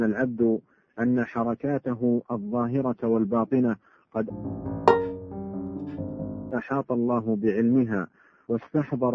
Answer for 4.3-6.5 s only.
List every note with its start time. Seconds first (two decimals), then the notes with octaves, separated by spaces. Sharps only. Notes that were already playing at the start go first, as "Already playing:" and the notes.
Already playing: A#1 G#2 F3
4.44 A1
4.65 A1
4.88 F#2 A#4
5.09 F#2
5.31 G3
5.53 F#2
5.76 D3
5.98 G#1
6.19 G#1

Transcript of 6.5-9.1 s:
أحاط الله بعلمها واستحضر